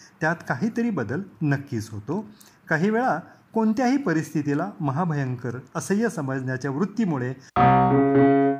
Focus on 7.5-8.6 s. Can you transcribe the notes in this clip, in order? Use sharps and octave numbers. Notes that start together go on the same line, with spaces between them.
C2
C#3
C#3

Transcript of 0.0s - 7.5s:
त्यात काहीतरी बदल नक्कीच होतो. काही वेळा कोणत्याही परिस्थितीला महाभयंकर असह्य समजण्याच्या वृत्तीमुळे